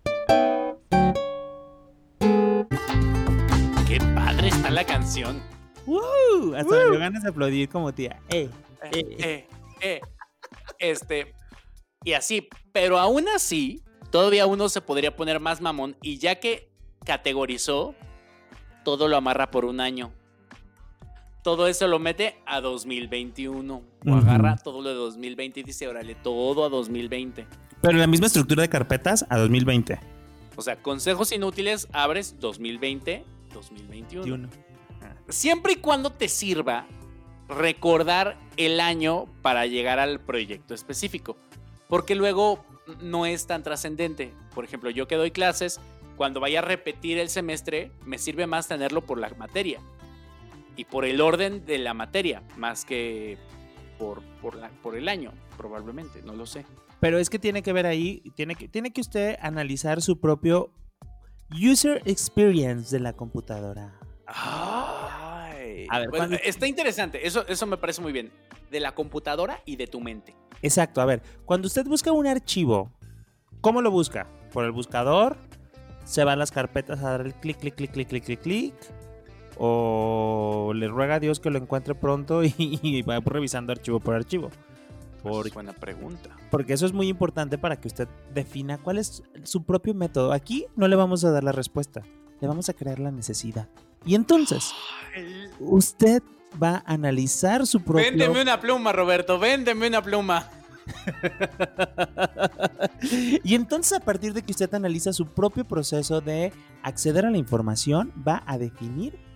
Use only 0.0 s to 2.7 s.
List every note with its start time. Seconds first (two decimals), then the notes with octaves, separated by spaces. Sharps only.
0.06 D5
0.29 B3 D#4 C#5 E5 G5
0.92 D2 F#3 G5
1.15 C#5
2.21 G#3 B3 G#4 A4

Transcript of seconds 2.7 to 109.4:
Qué padre está la canción. ¡Uh! Hasta me dio ganas de aplaudir como tía. ¡Eh! Eh, eh, eh. Este, y así, pero aún así, todavía uno se podría poner más mamón y ya que categorizó, todo lo amarra por un año. Todo eso lo mete a 2021. O agarra todo lo de 2020 y dice, órale, todo a 2020. Pero la misma estructura de carpetas a 2020. O sea, consejos inútiles, abres 2020, 2021. 21. Siempre y cuando te sirva recordar el año para llegar al proyecto específico. Porque luego no es tan trascendente. Por ejemplo, yo que doy clases, cuando vaya a repetir el semestre, me sirve más tenerlo por la materia. Y por el orden de la materia, más que por, por, la- por el año, probablemente, no lo sé. Pero es que tiene que ver ahí, tiene que, tiene que usted analizar su propio user experience de la computadora. A ver, Bueno, ¿cuándo- está interesante, eso, eso me parece muy bien. De la computadora y de tu mente. Exacto, a ver, cuando usted busca un archivo, ¿cómo lo busca? Por el buscador, se van las carpetas a dar el clic, clic, clic, clic, clic, clic, clic, o le ruega a Dios que lo encuentre pronto y, y va revisando archivo por archivo. Por- Es buena pregunta. porque eso es muy importante para que usted defina cuál es su propio método. Aquí no le vamos a dar la respuesta, le vamos a crear la necesidad. Y entonces, usted va a analizar su propio... Véndeme una pluma, Roberto, véndeme una pluma. y entonces a partir de que usted analiza su propio proceso de acceder a la información, va a definir